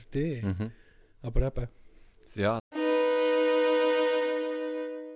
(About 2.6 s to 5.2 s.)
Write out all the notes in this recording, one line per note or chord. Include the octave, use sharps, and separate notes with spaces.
D#4 B4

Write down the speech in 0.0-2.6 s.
dich. Aber eben, Ja,